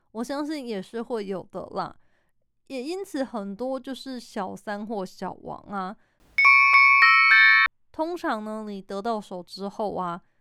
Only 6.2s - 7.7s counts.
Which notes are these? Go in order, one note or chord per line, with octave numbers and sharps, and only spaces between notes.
C#7
C#6 D7
C#6 C#7
E6 A#6
G6 A6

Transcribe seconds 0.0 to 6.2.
我相信也是会有的啦，也因此很多就是小三或小王啊，